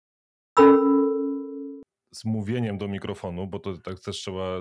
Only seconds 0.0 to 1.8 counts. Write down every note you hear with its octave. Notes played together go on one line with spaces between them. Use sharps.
C#4 A4 A#4 B5 E6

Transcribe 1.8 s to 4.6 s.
z mówieniem do mikrofonu, bo to tak też trzeba